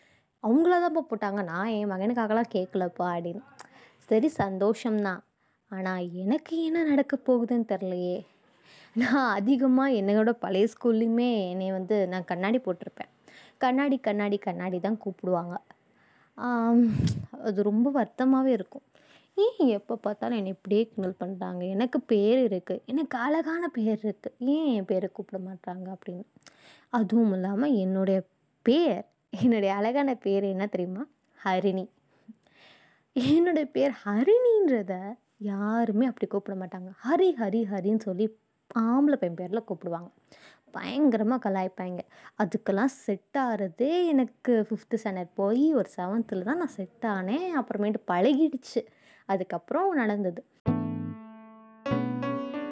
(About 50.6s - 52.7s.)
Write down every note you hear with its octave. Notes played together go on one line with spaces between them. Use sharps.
G#2 E3 A3 B3 D4
C#4
B2 A3 B3 D4
C#4
D4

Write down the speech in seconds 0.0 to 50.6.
அவங்கள தான்ப்பா போட்டாங்க. நான் என் மகனுக்காகலாம் கேட்கலப்பா அப்படின்னு. சரி சந்தோஷம்தான். ஆனால் எனக்கு என்ன நடக்க போகுதுன்னு தெரிலையே நான் அதிகமாக என்னோட பழைய ஸ்கூல்லையுமே என்னை வந்து நான் கண்ணாடி போட்டிருப்பேன். கண்ணாடி கண்ணாடி கண்ணாடி தான் கூப்பிடுவாங்க அது ரொம்ப வருத்தமாகவே இருக்கும். ஏன் எப்போ பார்த்தாலும் என்னை இப்படியே கிண்டல் பண்ணுறாங்க எனக்கு பேர் இருக்குது எனக்கு அழகான பேர் இருக்குது ஏன் என் பேரை கூப்பிட மாட்டாங்க அப்படின்னு? அதுவும் இல்லாமல் என்னுடைய பேர் என்னுடைய அழகான பேர் என்ன தெரியுமா? ஹரிணி. என்னுடைய பேர் ஹரிணின்றத யாருமே அப்படி கூப்பிட மாட்டாங்க. ஹரி ஹரி ஹரின்னு சொல்லி ஆம்பளை பையன் பேரில் கூப்பிடுவாங்க. பயங்கரமாக கலாய்ப்பாங்க. அதுக்கெல்லாம் செட் ஆகிறதே எனக்கு ஃபிஃப்த்து ஸ்டாண்டர்ட் போய் ஒரு செவன்த்தில் தான் நான் செட் ஆனேன். அப்புறமேட்டு பழகிடுச்சு. அதுக்கப்புறம் நடந்தது.